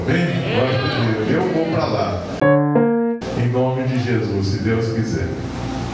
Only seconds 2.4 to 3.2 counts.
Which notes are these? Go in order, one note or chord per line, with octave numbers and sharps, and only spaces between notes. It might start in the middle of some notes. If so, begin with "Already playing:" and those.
D3 C#5
A#3